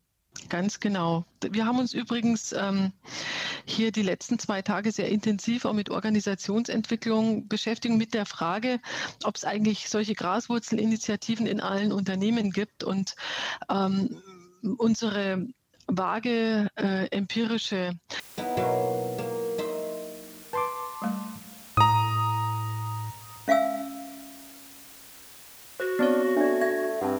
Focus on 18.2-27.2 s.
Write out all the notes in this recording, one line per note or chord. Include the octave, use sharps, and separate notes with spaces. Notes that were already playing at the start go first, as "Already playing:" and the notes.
B3 D#4 E4
B2 F#3 A#3
A#3
D#4 E5 C6
B4 A5 C6 D6
G3 A3
A2 A#5 D#6
C#4 E5 F5 G#5 E6
F#4 C5
B3 C4 D4 C#5
A3 D4 D5
E5 G#6
G2 C4 F#5 A5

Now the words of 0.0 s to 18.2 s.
Ganz genau. Wir haben uns übrigens ähm, hier die letzten zwei Tage sehr intensiv auch mit Organisationsentwicklung beschäftigt, mit der Frage, ob es eigentlich solche Graswurzelinitiativen in allen Unternehmen gibt. Und ähm, unsere vage äh, empirische